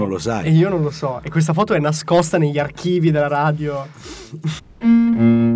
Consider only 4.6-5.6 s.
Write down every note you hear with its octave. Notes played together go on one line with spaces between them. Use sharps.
A#3
A#2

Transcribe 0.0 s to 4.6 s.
non lo sai. E io non lo so. E questa foto è nascosta negli archivi della radio.